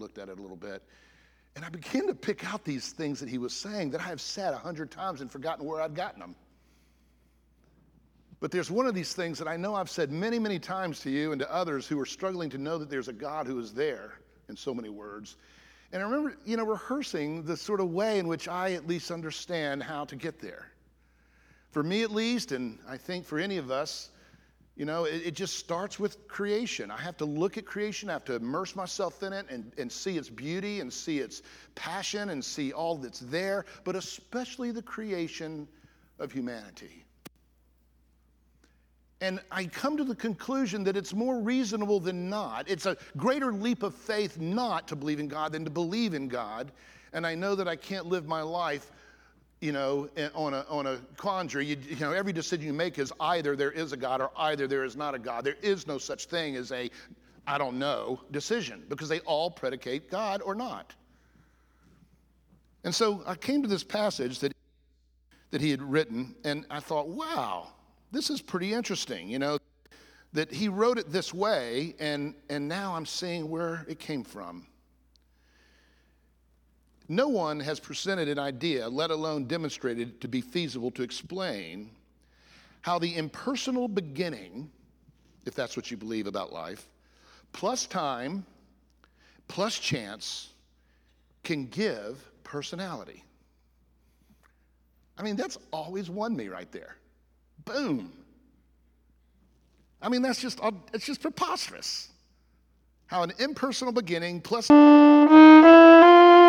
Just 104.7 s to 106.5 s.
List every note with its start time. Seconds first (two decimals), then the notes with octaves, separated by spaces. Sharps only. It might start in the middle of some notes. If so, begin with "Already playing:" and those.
Already playing: D4
105.29 D#4
105.66 E4
106.02 F4